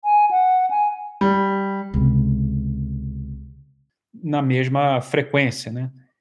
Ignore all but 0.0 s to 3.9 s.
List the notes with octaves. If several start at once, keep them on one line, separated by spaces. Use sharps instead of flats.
G#5
F#5
G#5
G3
C#2 C3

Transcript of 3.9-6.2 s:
na mesma frequência, né?